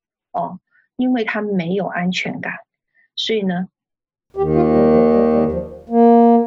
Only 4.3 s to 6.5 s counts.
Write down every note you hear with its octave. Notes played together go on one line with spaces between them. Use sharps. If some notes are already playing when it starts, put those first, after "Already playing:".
D#2 D#3 G4
F4
G3
F3
G3
G3
F3
A#3